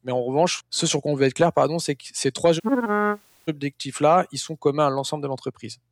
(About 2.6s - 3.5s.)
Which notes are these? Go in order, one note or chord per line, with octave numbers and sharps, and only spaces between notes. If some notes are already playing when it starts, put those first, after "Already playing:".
A3
C#4
B3
A#3
G#3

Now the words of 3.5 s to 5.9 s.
objectifs-là, ils sont communs à l'ensemble de l'entreprise.